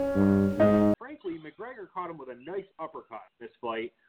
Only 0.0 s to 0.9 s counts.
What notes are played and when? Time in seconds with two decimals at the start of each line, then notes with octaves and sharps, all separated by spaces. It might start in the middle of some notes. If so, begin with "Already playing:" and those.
Already playing: C#4
0.16 G2
0.59 G#2 D#4